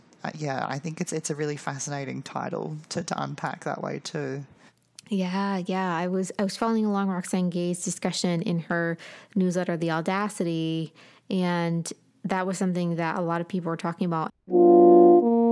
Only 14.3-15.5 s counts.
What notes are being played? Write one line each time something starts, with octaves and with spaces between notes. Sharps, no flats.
F#3 B3 D4 F4
A#3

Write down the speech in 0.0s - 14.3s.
uh, yeah, I think it's, it's a really fascinating title to, to unpack that way too. Yeah, yeah. I was I was following along Roxane Gay's discussion in her newsletter, The Audacity, and that was something that a lot of people were talking about.